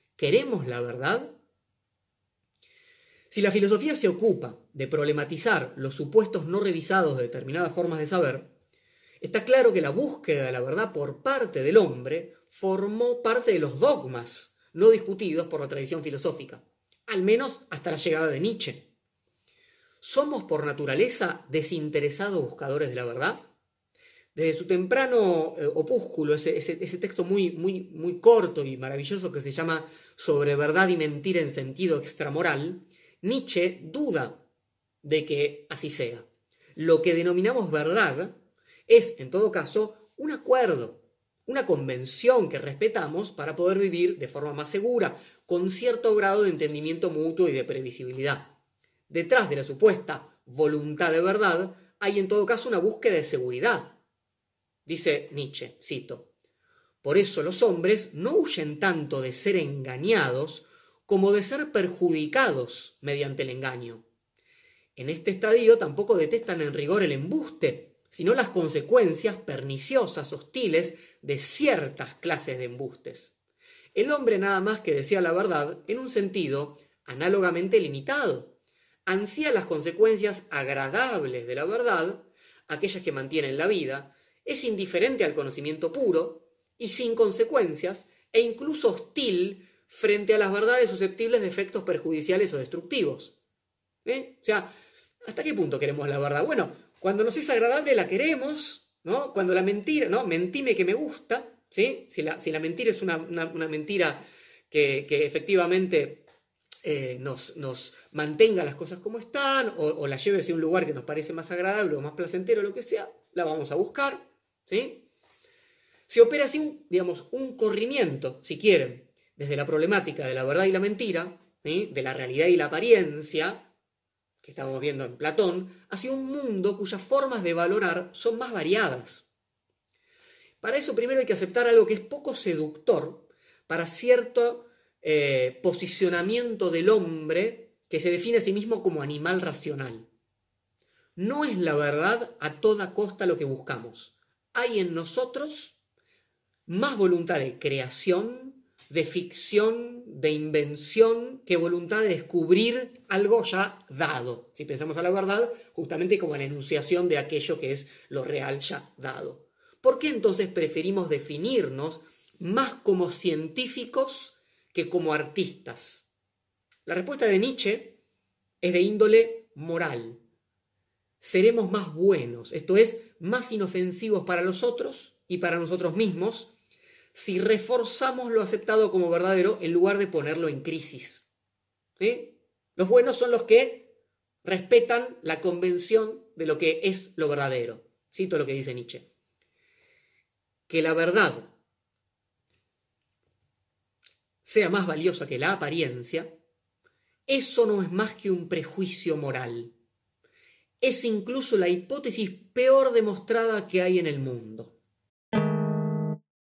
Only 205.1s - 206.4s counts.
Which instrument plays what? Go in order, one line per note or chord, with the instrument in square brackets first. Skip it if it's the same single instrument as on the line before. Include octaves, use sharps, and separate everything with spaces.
[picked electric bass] D#3 G#3 A3